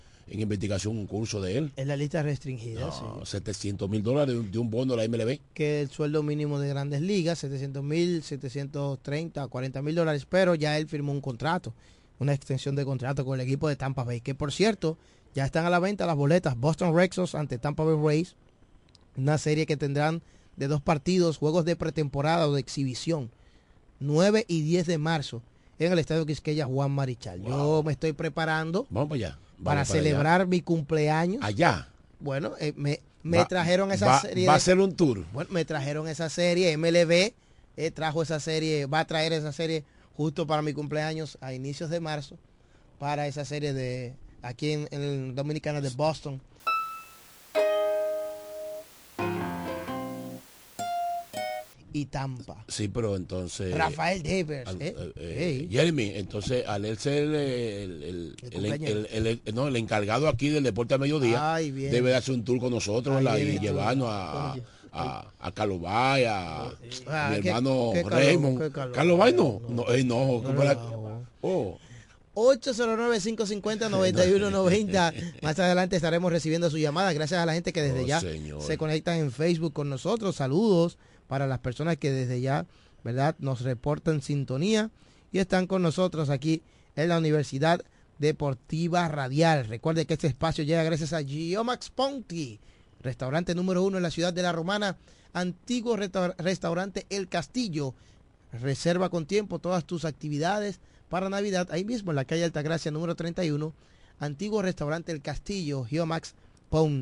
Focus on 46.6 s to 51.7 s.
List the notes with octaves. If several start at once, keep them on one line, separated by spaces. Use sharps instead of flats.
E6
D#4 G#4 C5 D#5
G#2 F3 F4 D#7
G#1 F2
E4 C5
B1 C4 G5 C6
F5
D#5 F#5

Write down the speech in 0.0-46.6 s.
en investigación un curso de él. Es la lista restringida, sí. No, 700 mil dólares de un, bono de la MLB. que el sueldo mínimo de grandes ligas, 700 mil, 730, 40 mil dólares, pero ya él firmó un contrato, una extensión de contrato con el equipo de Tampa Bay, que por cierto, ya están a la venta las boletas Boston Red Sox ante Tampa Bay Rays, una serie que tendrán de dos partidos, juegos de pretemporada o de exhibición, 9 y 10 de marzo, en el Estadio Quisqueya Juan Marichal. Yo me estoy preparando Vamos para allá. Para celebrar mi cumpleaños. Allá. Bueno, eh, me, me Va- trajeron esa va- serie. va a ser un tour. Bueno, me trajeron esa serie. MLB eh, trajo esa serie, va a traer esa serie justo para mi cumpleaños a inicios de marzo para esa serie de, aquí en, en Dominicana de Boston